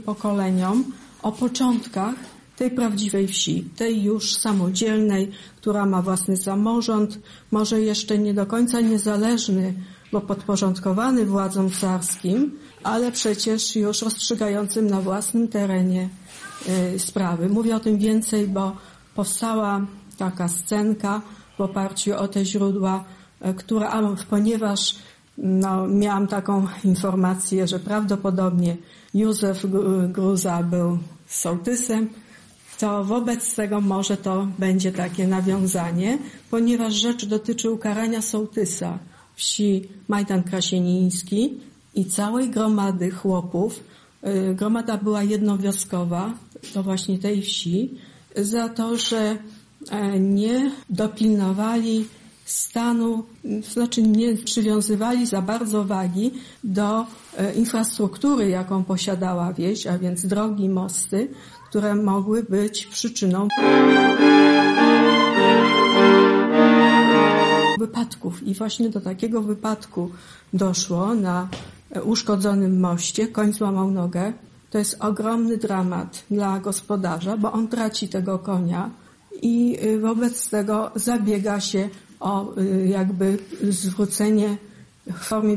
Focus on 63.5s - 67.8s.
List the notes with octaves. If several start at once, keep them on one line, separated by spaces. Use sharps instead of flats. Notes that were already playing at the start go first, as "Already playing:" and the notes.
Already playing: G#5
D3 G3 C4
G5
D3 G3 D4 G#5
D#3 A#3 D4
C6
D3 G3 A#3 D4 A#5
C6
G3 A#3 D4
D#3 A#3 D4
A#5
D#3 G#3 D4
A#5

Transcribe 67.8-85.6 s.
wypadków. I właśnie do takiego wypadku doszło na uszkodzonym moście, koń złamał nogę. To jest ogromny dramat dla gospodarza, bo on traci tego konia i y, wobec tego zabiega się o y, jakby zwrócenie w formie